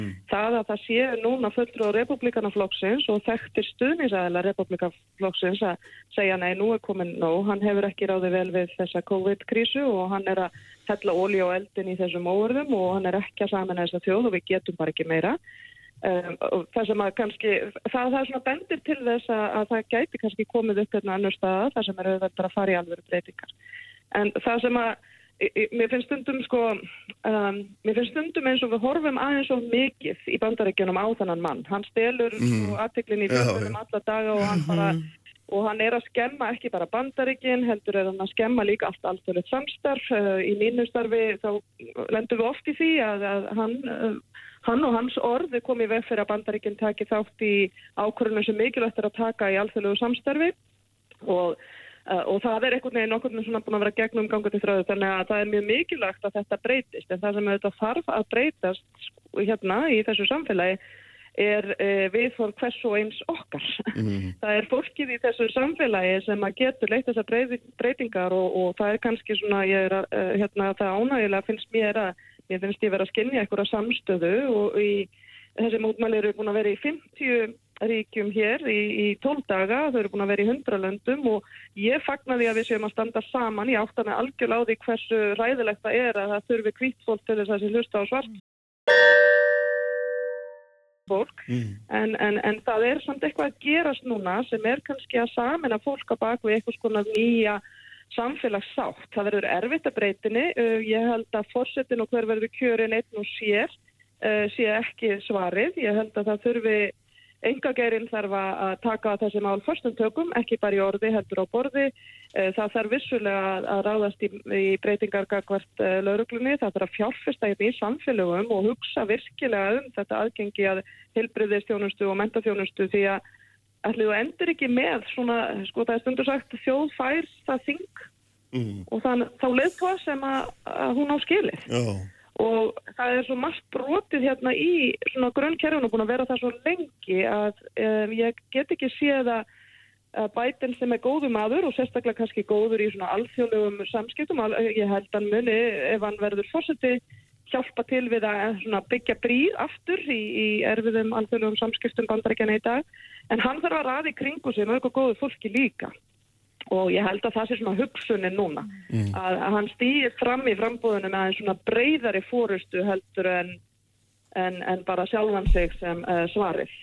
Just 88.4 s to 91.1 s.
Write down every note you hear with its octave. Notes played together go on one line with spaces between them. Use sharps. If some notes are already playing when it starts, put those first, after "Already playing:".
B4 D5 A#5 G6 A6 A#6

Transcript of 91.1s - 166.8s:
fólk. En, en, en það er samt eitthvað að gerast núna sem er kannski að samina fólk á bakvið eitthvað skona nýja samfélagssátt. Það verður erfitt að breytinni, uh, ég held að fórsetin og hver verður kjörin einn og sér sé ekki svarið, ég held að það þurfi engageirinn þarf að taka þessi mál förstum tökum, ekki bara í orði, heldur á borði. Eh, Það þarf vissulega að- ráðast í, í breytingar gagvart uh, lauruglunni, það þarf að fjárfesta í samfélögum og hugsa virkilega um þetta aðgengi að heilbriðistjónustu og mentaþjónustu því að ætli þú endur ekki með svona, sko það er stundur sagt, þjóð fær það þing Mm. og þann, þá leiðtóa sem að, að hún á skilið Já, og það er svo margt brotið hérna í svona grunnkerfinu búin að vera það svo lengi að um, ég get ekki séð að Biden sem er góðu maður og sérstaklega kannski góður í svona alþjóðlegum samskiptum, al- ég held að muni ef hann verður fórseti hjálpa til við að byggja bríð aftur í, í erfiðum alþjóðlegum samskiptum bandarækjana í dag. En hann þarf að raði kringu sig með eitthvað góðu fólki líka og ég held að það sé svona hugsunin núna. Að, að hann stýr fram í frambúðinu með aðeins svona breyðari fórustu heldur en, en, en bara sjálfan sig sem uh, svarið.